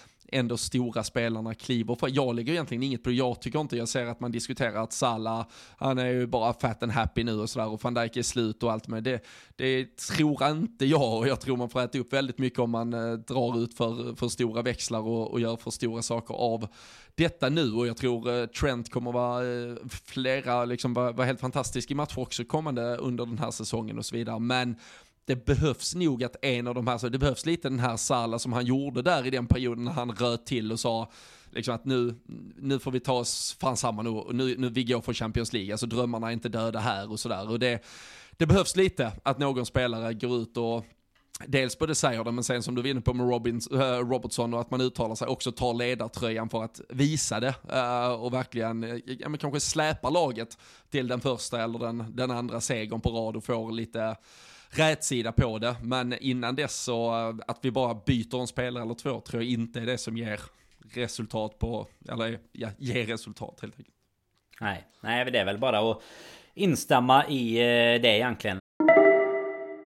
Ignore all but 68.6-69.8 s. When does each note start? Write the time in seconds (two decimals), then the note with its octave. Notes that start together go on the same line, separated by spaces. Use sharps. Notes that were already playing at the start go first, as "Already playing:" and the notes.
68.80 D#4
68.88 E5
68.97 G4
69.05 E5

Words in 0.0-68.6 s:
ändå stora spelarna kliver för. Jag lägger egentligen inget på det, jag tycker inte, jag ser att man diskuterar att Salah, han är ju bara fat and happy nu och sådär och van Dijk är slut och allt men det, det tror inte jag och jag tror man får äta upp väldigt mycket om man eh, drar ut för, för stora växlar och, och gör för stora saker av detta nu. Och jag tror eh, Trent kommer vara eh, flera, liksom vara, vara helt fantastisk i matcher också kommande under den här säsongen och så vidare. Men det behövs nog att en av de här, så det behövs lite den här Sala som han gjorde där i den perioden när han röt till och sa liksom att nu, nu får vi ta oss fan samman och nu, nu vi går för Champions League, alltså drömmarna är inte döda här och sådär. Och det, det behövs lite att någon spelare går ut och dels på det säger det, men sen som du var inne på med Robins, äh, Robertson och att man uttalar sig, också tar ledartröjan för att visa det äh, och verkligen äh, ja, men kanske släpa laget till den första eller den, den andra segern på rad och får lite rätsida på det. Men innan dess så, eh, att vi bara byter en spelare eller två tror jag inte är det som ger resultat på, eller ja, ger resultat helt enkelt. Nej, nej det är väl bara att instämma i eh, det egentligen.